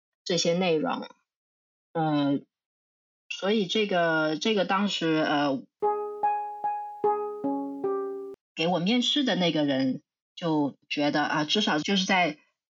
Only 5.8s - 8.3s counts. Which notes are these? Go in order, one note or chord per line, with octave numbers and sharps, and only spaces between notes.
G#4
G#5
G#5
G#4
C#4
G4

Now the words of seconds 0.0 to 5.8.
这些内容。嗯，所以这个这个当时呃